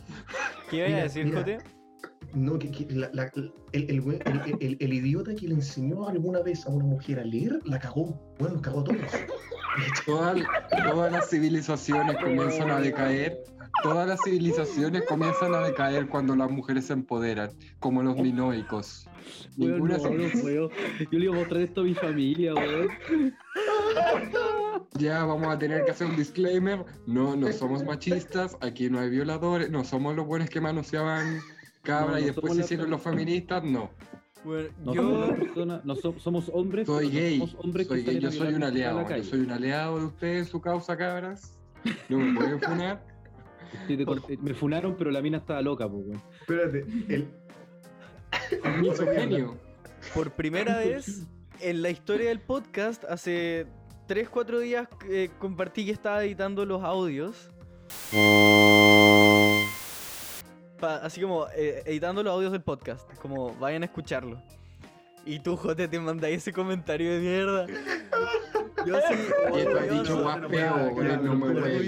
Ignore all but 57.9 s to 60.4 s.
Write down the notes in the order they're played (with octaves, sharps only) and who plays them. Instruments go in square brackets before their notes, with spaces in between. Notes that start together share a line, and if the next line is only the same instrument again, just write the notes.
[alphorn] G#2 [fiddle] C6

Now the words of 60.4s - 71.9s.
Pa- así como eh, editando los audios del podcast. Como vayan a escucharlo. Y tú, Jote, te mandáis ese comentario de mierda. Yo has orgulloso. dicho guapeo, güey, no me voy.